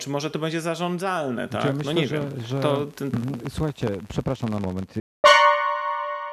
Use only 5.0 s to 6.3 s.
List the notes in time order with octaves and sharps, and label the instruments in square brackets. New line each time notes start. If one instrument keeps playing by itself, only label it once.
[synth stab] D5 A#5 C6 C#6 F#6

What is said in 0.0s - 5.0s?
Czy może to będzie zarządzalne? Tak? Ja myślę, no nie że, wiem. Że... To, ten... Słuchajcie, przepraszam na moment.